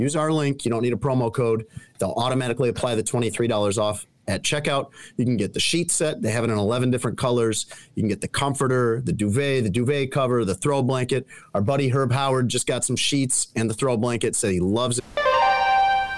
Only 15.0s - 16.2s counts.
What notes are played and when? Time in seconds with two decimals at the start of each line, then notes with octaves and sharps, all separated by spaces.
15.17 D5
15.25 C5
15.34 A#5
15.42 G5